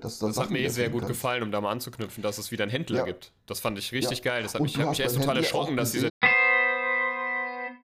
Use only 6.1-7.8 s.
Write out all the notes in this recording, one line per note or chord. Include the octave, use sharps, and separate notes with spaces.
B3 C5